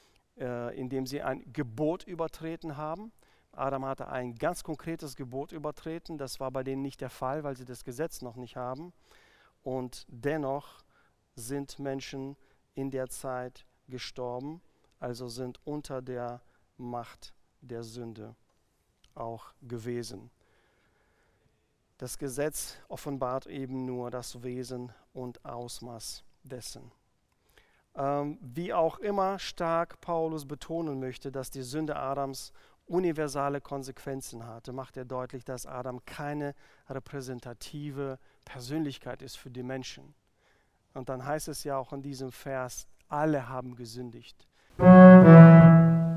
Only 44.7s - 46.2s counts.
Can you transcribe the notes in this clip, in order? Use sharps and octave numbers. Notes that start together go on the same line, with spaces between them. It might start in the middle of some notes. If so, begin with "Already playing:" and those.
F#3
E3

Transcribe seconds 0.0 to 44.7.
äh, indem sie ein Gebot übertreten haben. Adam hatte ein ganz konkretes Gebot übertreten, das war bei denen nicht der Fall, weil sie das Gesetz noch nicht haben. Und dennoch sind Menschen in der Zeit gestorben, also sind unter der Macht der Sünde auch gewesen. Das Gesetz offenbart eben nur das Wesen und Ausmaß dessen. Ähm, wie auch immer stark Paulus betonen möchte, dass die Sünde Adams universale Konsequenzen hatte, macht er deutlich, dass Adam keine repräsentative Persönlichkeit ist für die Menschen. Und dann heißt es ja auch in diesem Vers, alle haben gesündigt.